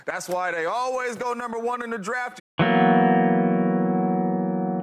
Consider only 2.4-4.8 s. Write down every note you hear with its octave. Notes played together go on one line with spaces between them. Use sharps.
E3 F#3 A#3 B3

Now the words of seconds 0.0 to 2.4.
That's why they always go number one in the draft.